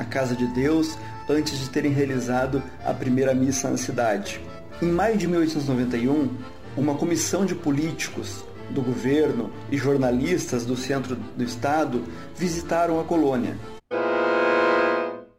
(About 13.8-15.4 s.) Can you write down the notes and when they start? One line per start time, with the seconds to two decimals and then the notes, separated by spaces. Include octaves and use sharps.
13.91 A#2 G#3 B3 E4 C5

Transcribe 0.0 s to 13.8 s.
casa de Deus, antes de terem realizado a primeira missa na cidade. Em maio de 1891, uma comissão de políticos do governo e jornalistas do centro do estado visitaram a colônia